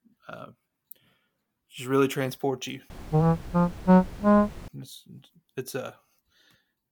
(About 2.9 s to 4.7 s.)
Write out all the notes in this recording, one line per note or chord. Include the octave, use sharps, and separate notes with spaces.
D#3
E3
F3
F#3
G#3